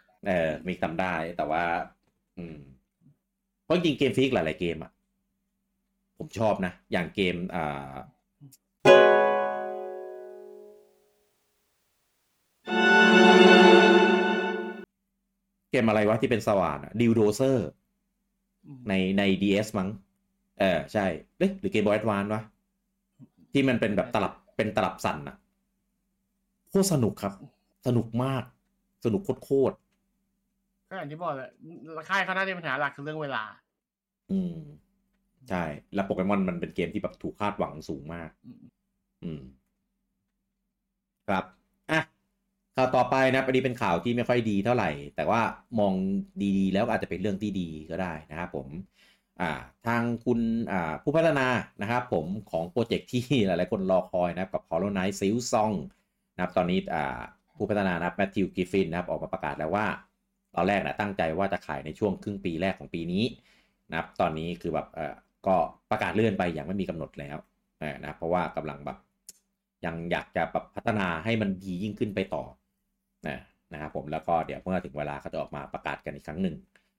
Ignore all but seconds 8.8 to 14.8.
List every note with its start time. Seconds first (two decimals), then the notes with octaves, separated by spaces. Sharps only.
8.85 G#3 F#4 B4 C#5
12.69 F#3 G3 A3 F4 F#5 A5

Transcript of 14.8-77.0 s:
เกมอะไรวะที่เป็นสว่านอะ Drill Dozer อืมในใน DS มั้ง เออ ใช่ เอ๊ะหรือ Game Boy Advance วะ ที่มันเป็นแบบตลับเป็นตลับสั่นอะโคตรสนุกครับสนุกมากสนุกโคตรก็อย่างที่บอกแหละค่ายเขาน่าจะมีปัญหาหลักคือเรื่องเวลาๆอืมใช่แล้วโปเกมอนมันเป็นเกมที่แบบถูกคาดหวังสูงมากอืมอืมครับอะข่าวต่อไปนะอันนี้เป็นข่าวที่ไม่ค่อยดีเท่าไหร่ แต่ว่ามองดีๆ แล้วอาจจะเป็นเรื่องที่ดีก็ได้นะครับผมอ่าทางคุณอ่าผู้พัฒนา นะครับผมของโปรเจกต์ที่หลายๆคนรอคอยนะครับกับ Hollow Knight s i l Song นะครับตอนนี้อ่าผู้พัฒนานะครับแมทธิวกิฟฟินนะครับออกมาประกาศแล้วว่าตอนแรกนะตั้งใจว่าจะขายในช่วงครึ่งปีแรกของปีนี้นะครับตอนนี้คือแบบเออก็ประกาศเลื่อนไปอย่างไม่มีกำหนดแล้วนะเพราะว่ากำลังแบบยังอยากจะแบบพัฒนาให้มันดียิ่งขึ้นไปต่อนะนะครับผมแล้วก็เดี๋ยวเมื่อถึงเวลาเขาจะออกมาประกาศกันอีกครั้งหนึ่ง